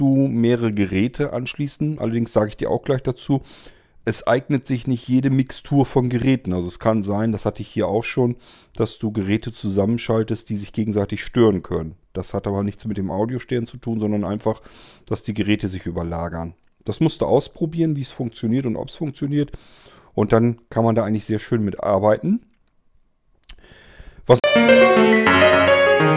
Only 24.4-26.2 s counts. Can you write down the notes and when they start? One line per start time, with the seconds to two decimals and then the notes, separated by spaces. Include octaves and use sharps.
24.44 D5
24.56 A#3
24.69 C5
24.81 F#4
24.97 A3
25.13 B6
25.26 F#2
25.41 D#5
25.53 F#2
25.68 C#5
25.87 G#4
26.00 D#3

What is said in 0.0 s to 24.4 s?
du mehrere Geräte anschließen. Allerdings sage ich dir auch gleich dazu, es eignet sich nicht jede Mixtur von Geräten. Also es kann sein, das hatte ich hier auch schon, dass du Geräte zusammenschaltest, die sich gegenseitig stören können. Das hat aber nichts mit dem Audiostern zu tun, sondern einfach, dass die Geräte sich überlagern. Das musst du ausprobieren, wie es funktioniert und ob es funktioniert. Und dann kann man da eigentlich sehr schön mit arbeiten. Was